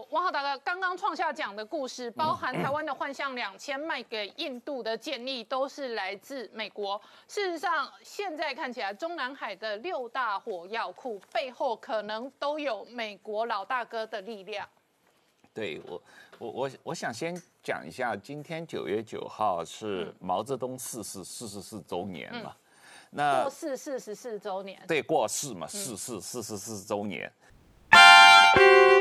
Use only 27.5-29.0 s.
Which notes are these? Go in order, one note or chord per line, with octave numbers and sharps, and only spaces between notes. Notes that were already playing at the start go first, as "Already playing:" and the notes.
F5 G5 A5 C6
F#4 G4 C5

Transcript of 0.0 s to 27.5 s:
汪浩大哥刚刚创下讲的故事，包含台湾的幻象两千卖给印度的建议，都是来自美国。事实上，现在看起来中南海的六大火药库背后，可能都有美国老大哥的力量。对我，我我我想先讲一下，今天九月九号是毛泽东逝世四十四周年嘛？那过世四十四周年，对，过世嘛，逝世四十四周年。